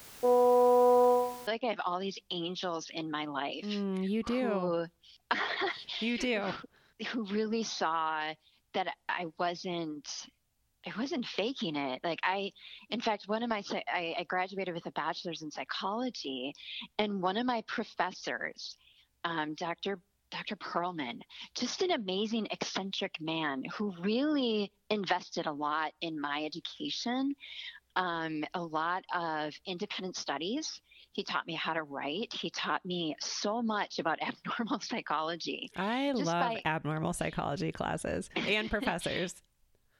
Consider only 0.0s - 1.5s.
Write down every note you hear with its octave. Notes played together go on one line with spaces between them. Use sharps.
B3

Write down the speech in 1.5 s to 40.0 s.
like I have all these angels in my life. Mm, you do. Who, you do. Who really saw that I wasn't I wasn't faking it. Like I, in fact, one of my I, I graduated with a bachelor's in psychology, and one of my professors, um, Dr. Dr. Perlman, just an amazing eccentric man who really invested a lot in my education, um, a lot of independent studies. He taught me how to write. He taught me so much about abnormal psychology. I love by... abnormal psychology classes and professors.